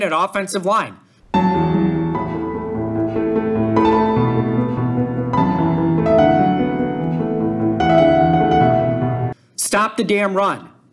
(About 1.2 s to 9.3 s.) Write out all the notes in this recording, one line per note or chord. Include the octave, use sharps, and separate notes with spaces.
F#3 A5
E2
F#3
E2
A2 B5
A3
A3
A2
A2
A3
A3
A2
A3 B5
A5
A3 B5
B2
A3
B3
B2
B3
B3
B5
F#2 A5
E3
E3
A3
E5
D3 F#5
F#3
B3
B3
E3
A3
A2
A2
E2 F#5
E5
D3 F#5
E2
F#5
A3
F#5
B2 E5
B2
B2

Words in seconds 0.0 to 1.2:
at offensive line.